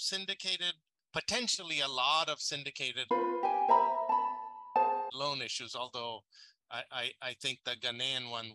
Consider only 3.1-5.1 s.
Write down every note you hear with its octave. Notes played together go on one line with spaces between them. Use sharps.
F4 B4 C5 B5
G4 G#5
C5 E5 A#5 B5
A5 B5
G#4 C5 A5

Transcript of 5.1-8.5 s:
loan issues, although I, I, think the Ghanaian one